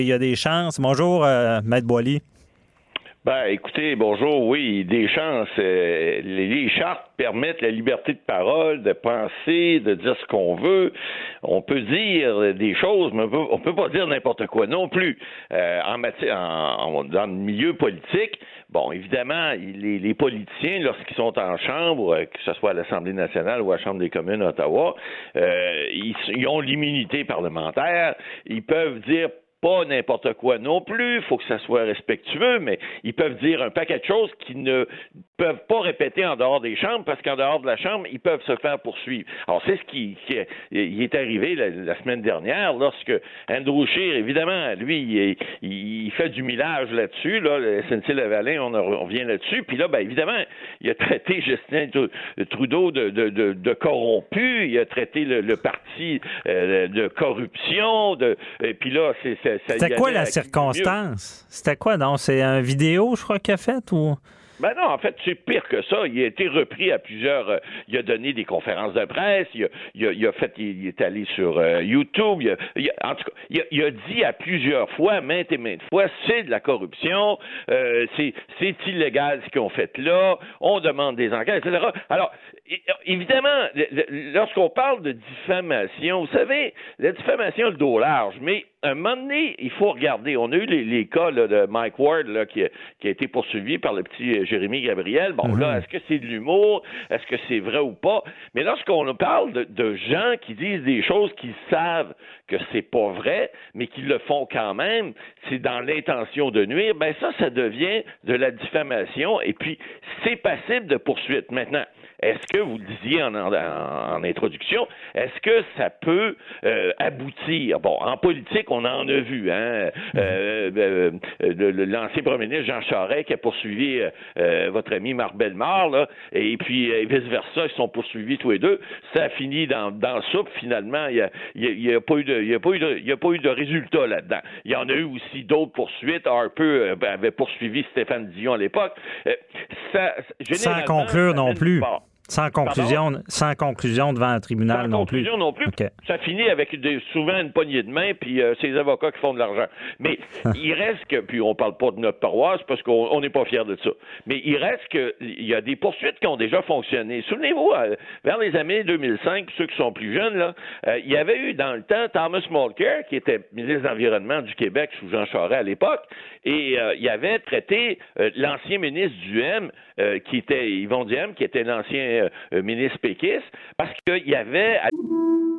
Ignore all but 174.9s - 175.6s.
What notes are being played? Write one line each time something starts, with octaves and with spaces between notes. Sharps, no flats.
D#4
F4
A#3
E4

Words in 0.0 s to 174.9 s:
y a des chances? Bonjour, euh, Maître Boilly. Ben, écoutez, bonjour, oui, des chances. euh, les, chartes permettent la liberté de parole, de penser, de dire ce qu'on veut. On peut dire des choses, mais on peut, on peut pas dire n'importe quoi non plus. Euh, en matière, en- en- dans le milieu politique, bon, évidemment, les, les politiciens, lorsqu'ils sont en chambre, euh, que ce soit à l'Assemblée nationale ou à la Chambre des communes à Ottawa, euh, ils, ils ont l'immunité parlementaire. Ils peuvent dire pas n'importe quoi non plus, il faut que ça soit respectueux, mais ils peuvent dire un paquet de choses qui ne peuvent pas répéter en dehors des chambres, parce qu'en dehors de la chambre, ils peuvent se faire poursuivre. Alors, c'est ce qui, qui est, arrivé la, la semaine dernière, lorsque Andrew Scheer, évidemment, lui, il, fait du millage là-dessus, là, le SNC-Lavalin, on, en revient là-dessus, puis là, ben, évidemment, il a traité Justin Tru- Trudeau de, de, de, de corrompu, il a traité le, le parti euh, de corruption, de, et puis là, c'est... C'était quoi la circonstance? C'était quoi, non? C'est une vidéo, je crois, qu'il a faite ou? Ben non, en fait, c'est pire que ça. Il a été repris à plusieurs. euh, il a donné des conférences de presse. Il a, il a, il a fait. Il, est allé sur euh, YouTube. Il a, il a- en tout cas, il a, dit à plusieurs fois, maintes et maintes fois, c'est de la corruption. euh, c'est illégal ce qu'ils ont fait là. On demande des enquêtes, etc. Alors, évidemment, le- le- lorsqu'on parle de diffamation, vous savez, la diffamation a le dos large, mais à un moment donné, il faut regarder. On a eu les, les cas là, de Mike Ward là, qui, a, qui a été poursuivi par le petit euh, Jérémy Gabriel. Bon, là, est-ce que c'est de l'humour? Est-ce que c'est vrai ou pas? Mais lorsqu'on parle de, de gens qui disent des choses qu'ils savent que c'est pas vrai, mais qui le font quand même, c'est dans l'intention de nuire, ben ça, ça devient de la diffamation et puis c'est passible de poursuite. Maintenant, est-ce que, vous le disiez en, en- en introduction, est-ce que ça peut euh, aboutir? Bon, en politique, on en a vu, hein? Euh, euh, euh, le- le- L'ancien premier ministre Jean Charest qui a poursuivi euh, euh, votre ami Marc Bellemare, là, et puis euh, vice-versa, ils sont poursuivis tous les deux. Ça a fini dans, dans la soupe, finalement. Il n'y a, y a- y a pas eu de, il y a pas eu de, il y a pas eu de résultat là-dedans. Il y en a eu aussi d'autres poursuites. Harper euh, avait poursuivi Stéphane Dion à l'époque. Euh, ça, Sans conclure non plus. part. Sans conclusion, sans conclusion devant un tribunal Sans non plus. conclusion non plus. Ça finit avec des- souvent une poignée de main, puis euh, c'est les avocats qui font de l'argent. Mais il reste que, puis on parle pas de notre paroisse parce qu'on on n'est pas fiers de ça. Mais il reste que il y a des poursuites qui ont déjà fonctionné. Souvenez-vous, euh, vers les années 2005, ceux qui sont plus jeunes là, euh, il y avait eu dans le temps Thomas Mulcair qui était ministre de l'environnement du Québec sous Jean Charest à l'époque, et euh, il avait traité l'ancien ministre du M, qui était Yvon Diem, qui était l'ancien anciens ministres péquistes, parce qu'il y avait, à